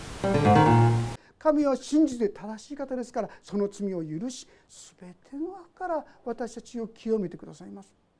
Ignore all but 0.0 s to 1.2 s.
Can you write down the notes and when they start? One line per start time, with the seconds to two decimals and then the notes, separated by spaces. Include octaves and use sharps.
0.24 G3
0.34 D3
0.45 G#2
0.55 D#3
0.66 A#2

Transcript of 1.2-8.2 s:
神は真実で正しい方ですからその罪を許し全ての悪から私たちを清めてくださいます。